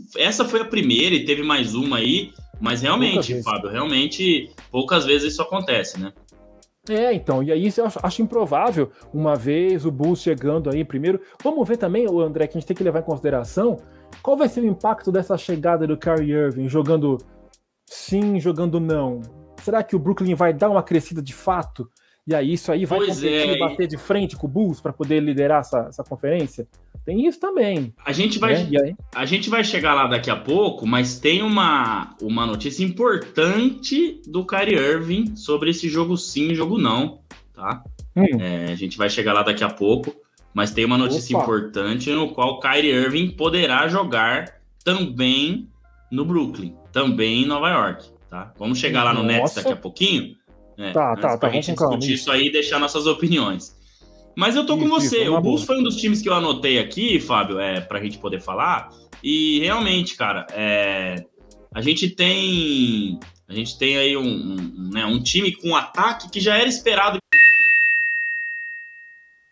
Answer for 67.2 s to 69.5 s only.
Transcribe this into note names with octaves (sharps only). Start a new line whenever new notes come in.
A#6 E7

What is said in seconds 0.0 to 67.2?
essa foi a primeira e teve mais uma aí. Mas realmente, Fábio, realmente poucas vezes isso acontece, né? É, então, e aí eu acho, acho, improvável, uma vez o Bulls chegando aí primeiro. Vamos ver também, o André, que a gente tem que levar em consideração qual vai ser o impacto dessa chegada do Kyrie Irving jogando sim, jogando não. Será que o Brooklyn vai dar uma crescida de fato? E aí isso aí vai pois é. bater de frente com o Bulls para poder liderar essa, essa conferência? Tem isso também. A gente vai, né? a gente vai chegar lá daqui a pouco, mas tem uma, uma notícia importante do Kyrie Irving sobre esse jogo sim, jogo não, tá? Hum. É, a gente vai chegar lá daqui a pouco, mas tem uma notícia Opa. importante no qual o Kyrie Irving poderá jogar também no Brooklyn, também em Nova York, tá? Vamos chegar lá no Nossa. Nets daqui a pouquinho. É, tá, tá, tá. Pra gente discutir isso aí e deixar nossas opiniões. Mas eu tô com você. Isso, o Bulls foi um dos times que eu anotei aqui, Fábio, é, pra gente poder falar. E realmente, cara, é, a gente tem. A gente tem aí um, um, né, um time com ataque que já era esperado